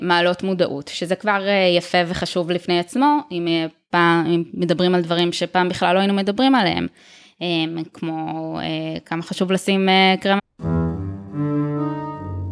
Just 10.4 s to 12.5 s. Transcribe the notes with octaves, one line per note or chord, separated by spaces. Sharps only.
E2
G2
D3
D#4
F#1